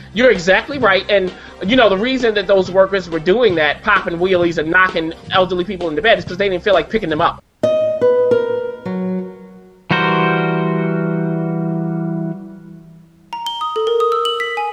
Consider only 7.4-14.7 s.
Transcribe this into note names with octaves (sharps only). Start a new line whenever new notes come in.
D#5
B4
A#4
F#3
E3 G3 F#4 A#4 C5
A#5
G7
D#6
A4
A#4
D#6
E6
F#7
B6
G#5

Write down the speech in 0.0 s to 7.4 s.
You're exactly right, and you know the reason that those workers were doing that, popping wheelies and knocking elderly people in the bed, is because they didn't feel like picking them up.